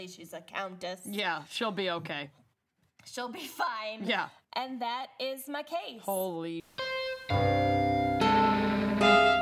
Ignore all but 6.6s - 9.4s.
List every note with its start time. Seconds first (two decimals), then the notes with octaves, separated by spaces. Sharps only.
6.79 C5
7.30 C2 G2 F5
8.21 G3 G#3 A4
9.01 G#4 E5 F5